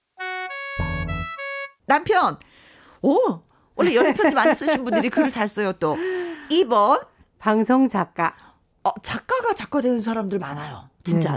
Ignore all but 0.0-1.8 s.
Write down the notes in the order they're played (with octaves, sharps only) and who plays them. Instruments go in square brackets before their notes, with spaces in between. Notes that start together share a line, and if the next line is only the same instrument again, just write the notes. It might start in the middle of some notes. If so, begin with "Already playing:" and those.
[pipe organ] F#4
C#5
[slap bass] F#1 E2 D3
[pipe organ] E5
C#5